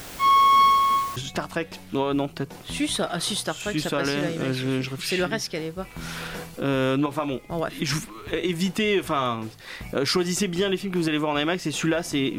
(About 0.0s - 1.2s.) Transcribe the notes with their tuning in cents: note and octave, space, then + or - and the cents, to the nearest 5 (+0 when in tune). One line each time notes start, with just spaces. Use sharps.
C#6 -15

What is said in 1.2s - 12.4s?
Star Trek. Oh, non, peut-être. Si, ça, ah, si, Star Trek, Si, ça, ça passait euh, je C'est le reste qui allait pas. Euh, non, enfin bon. Je euh, évitez, enfin, euh, choisissez bien les films que vous allez voir en IMAX et celui-là, c'est, il